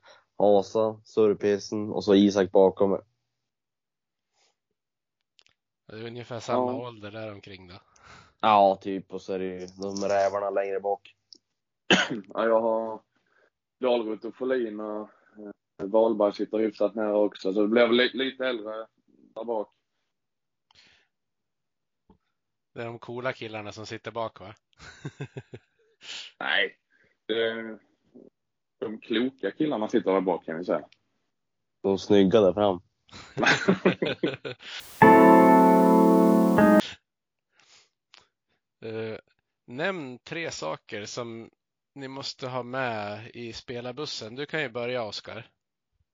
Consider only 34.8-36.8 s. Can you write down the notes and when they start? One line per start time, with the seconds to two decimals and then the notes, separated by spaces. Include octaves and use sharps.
35.02 F#3 A3 C4 E4 A4 A5
36.58 G#3 D#4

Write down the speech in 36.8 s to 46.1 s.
Eh, nämn tre saker som ni måste ha med i spelarbussen. Du kan ju börja Oskar.